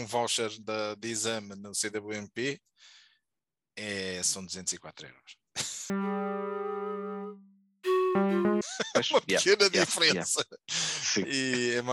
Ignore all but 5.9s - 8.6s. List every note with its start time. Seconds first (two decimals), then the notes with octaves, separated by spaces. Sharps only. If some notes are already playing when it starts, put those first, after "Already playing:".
Already playing: G3
6.02 G#4
7.85 F#4
8.15 G3
8.30 F4
8.45 G#3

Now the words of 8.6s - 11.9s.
Uma pequena yeah, diferença. Yeah, e